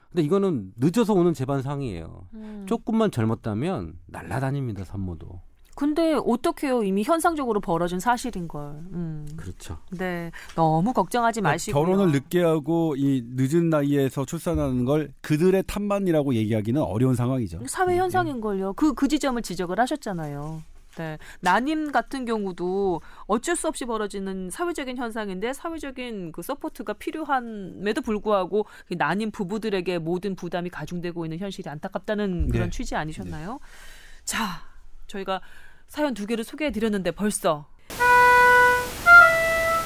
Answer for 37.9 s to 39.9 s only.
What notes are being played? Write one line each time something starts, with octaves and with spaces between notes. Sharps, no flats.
B4
F5
E5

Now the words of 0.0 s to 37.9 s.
근데 이거는 늦어서 오는 재반 상이에요. 음. 조금만 젊었다면 날라다닙니다 산모도. 근데 어떡해요? 이미 현상적으로 벌어진 사실인 걸. 음. 그렇죠. 네. 너무 걱정하지 마시고 결혼을 늦게 하고 이 늦은 나이에서 출산하는 걸 그들의 탓만이라고 얘기하기는 어려운 상황이죠. 사회 현상인 걸요. 그그 지점을 지적을 하셨잖아요. 네. 난임 같은 경우도 어쩔 수 없이 벌어지는 사회적인 현상인데 사회적인 그 support가 필요함에도 불구하고 그 난임 부부들에게 모든 부담이 가중되고 있는 현실이 안타깝다는 그런 네. 취지 아니셨나요? 자, 저희가 사연 두 개를 소개해 드렸는데 벌써